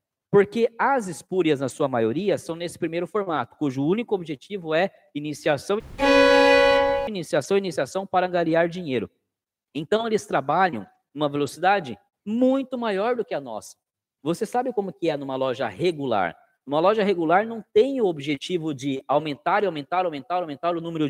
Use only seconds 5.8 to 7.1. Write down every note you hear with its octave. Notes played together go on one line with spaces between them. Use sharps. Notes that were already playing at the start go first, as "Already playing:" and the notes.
C#4 B4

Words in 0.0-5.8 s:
Porque as espúrias, na sua maioria, são nesse primeiro formato, cujo único objetivo é iniciação,